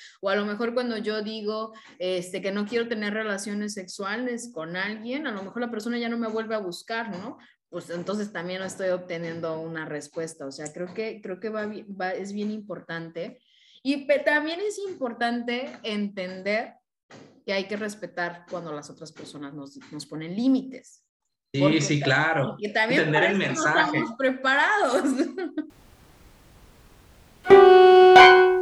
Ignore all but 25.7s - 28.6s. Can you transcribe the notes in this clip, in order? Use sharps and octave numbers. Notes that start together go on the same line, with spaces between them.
F#4 G4
F#5 G5 C6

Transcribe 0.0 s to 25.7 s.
O a lo mejor cuando yo digo este, que no quiero tener relaciones sexuales con alguien, a lo mejor la persona ya no me vuelve a buscar, ¿no? Pues entonces también no estoy obteniendo una respuesta. O sea, creo que, creo que va, es bien importante. Y también es importante entender que hay que respetar cuando las otras personas nos, nos ponen límites. Sí, sí, claro. Y también entender el mensaje. estamos preparados.